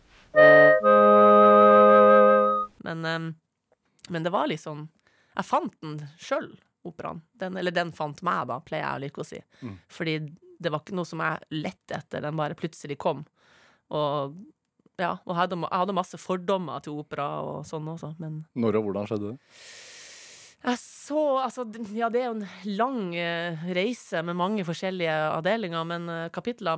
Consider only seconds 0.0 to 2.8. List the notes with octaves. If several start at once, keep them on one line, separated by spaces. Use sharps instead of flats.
D3 C5 D#5
G#3 C5 D#6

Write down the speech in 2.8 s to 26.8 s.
Men, eh, men det var liksom Jeg fant den sjøl, operaen. Den, eller den fant meg, da, pleier jeg å like å si. Fordi det var ikke noe som jeg lette etter, den bare plutselig kom. Og ja, og jeg hadde, jeg hadde masse fordommer til opera og sånn også, men Når og hvordan skjedde det? jeg så Altså, ja, det er jo en lang eh, reise med mange forskjellige avdelinger, men eh, kapitler,